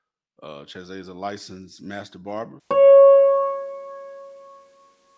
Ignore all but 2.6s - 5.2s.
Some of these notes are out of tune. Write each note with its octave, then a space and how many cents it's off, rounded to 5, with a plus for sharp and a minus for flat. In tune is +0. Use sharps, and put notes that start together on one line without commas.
C#5 -10